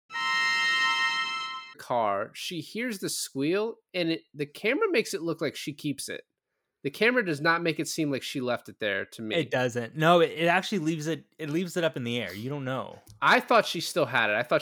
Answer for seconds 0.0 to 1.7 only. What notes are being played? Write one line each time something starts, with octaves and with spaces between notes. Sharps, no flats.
A#5 C6 E6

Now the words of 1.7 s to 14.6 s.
car. She hears the squeal, and it, the camera makes it look like she keeps it. The camera does not make it seem like she left it there to me. it doesn't no it, it actually leaves it it leaves it up in the air you don't know I thought she still had it. I thought